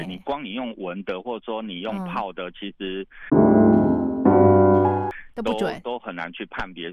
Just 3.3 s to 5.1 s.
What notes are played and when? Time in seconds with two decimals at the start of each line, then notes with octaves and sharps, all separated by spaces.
3.32 D2 G#2 F3 G3 A3
3.72 F2
4.25 G2 F#4 F#5
4.85 G#5